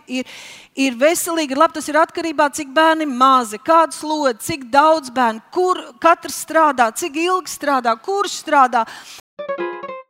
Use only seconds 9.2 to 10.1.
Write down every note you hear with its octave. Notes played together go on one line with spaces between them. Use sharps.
D5
C#5
F4 G#4 B4 C5
C5
C#5
C5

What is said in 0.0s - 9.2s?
Ir, ir veselīgi, ir labi, tas ir atkarībā no tā, cik bērni mazi, kāda slodze, cik daudz bērnu, kur katrs strādā, cik ilgi strādā, kurš strādā.